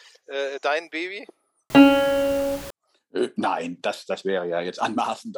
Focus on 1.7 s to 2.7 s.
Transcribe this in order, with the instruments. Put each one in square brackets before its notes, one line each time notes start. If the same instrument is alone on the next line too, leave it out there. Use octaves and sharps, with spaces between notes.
[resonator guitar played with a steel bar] C#4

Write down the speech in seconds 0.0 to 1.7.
dein Baby?